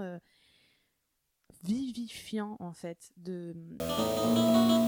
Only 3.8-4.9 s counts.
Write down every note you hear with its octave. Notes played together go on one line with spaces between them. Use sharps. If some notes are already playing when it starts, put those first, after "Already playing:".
Already playing: E2
D4
A2 D#4
D#4
A#1
E4
A#1
F#4
E4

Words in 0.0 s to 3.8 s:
Euh, vivifiant en fait de,